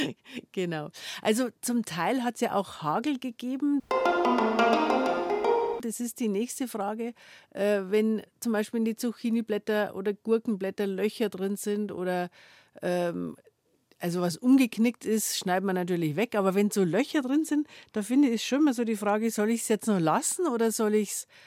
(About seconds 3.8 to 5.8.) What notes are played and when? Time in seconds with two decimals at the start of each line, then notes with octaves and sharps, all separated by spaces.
3.91 C5
4.05 F4
4.25 B3
4.38 A3
4.59 A#3
4.73 D#4
4.90 C4
5.06 F3
5.30 G#4
5.44 A#4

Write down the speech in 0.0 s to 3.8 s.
genau. Also zum Teil hat es ja auch Hagel gegeben.